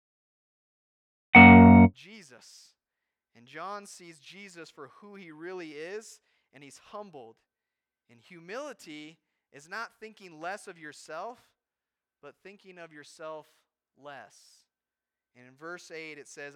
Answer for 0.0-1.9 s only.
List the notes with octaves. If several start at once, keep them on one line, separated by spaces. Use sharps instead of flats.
F#2 A#3 F#5